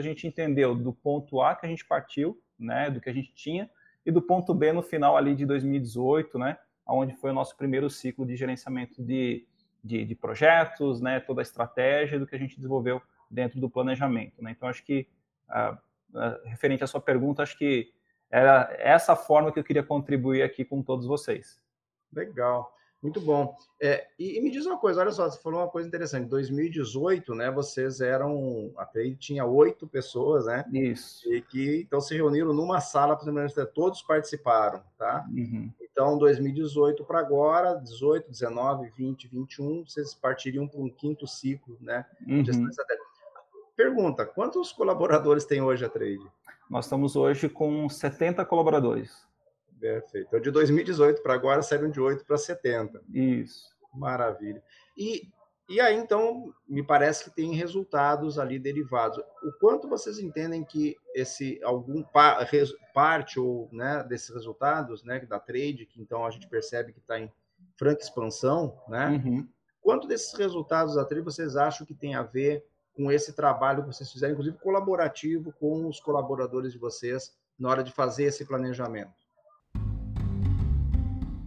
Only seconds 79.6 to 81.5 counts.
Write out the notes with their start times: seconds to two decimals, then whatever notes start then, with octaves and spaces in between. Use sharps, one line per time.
79.75 G#1
80.16 G2 D3
80.42 F#1 C#4
80.59 C#2 A2
80.92 F#2 C4
81.22 D4